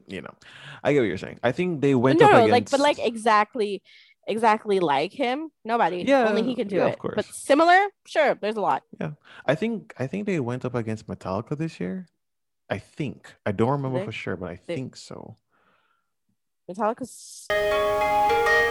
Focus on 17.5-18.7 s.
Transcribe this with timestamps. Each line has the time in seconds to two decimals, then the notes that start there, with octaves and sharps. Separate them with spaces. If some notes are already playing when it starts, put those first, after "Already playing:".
Already playing: G#4 D#5
17.71 C#4
18.01 G#4
18.29 A#3
18.46 D#5